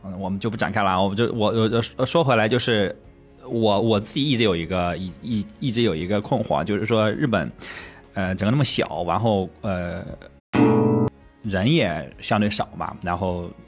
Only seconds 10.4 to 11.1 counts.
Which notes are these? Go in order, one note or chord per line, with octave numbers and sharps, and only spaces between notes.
G#2 B2 D3 A3 D4 A4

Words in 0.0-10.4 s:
我们就不展开了，我们就我我我说回来就是。我我自己一直有一个一一一直有一个困惑，就是说日本，呃，整个那么小，然后呃，